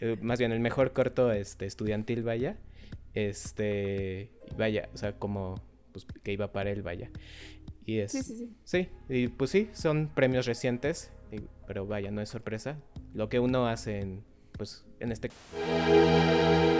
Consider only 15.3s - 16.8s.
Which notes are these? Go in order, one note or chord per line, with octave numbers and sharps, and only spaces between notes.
E2 E4 G#4 A#4 G5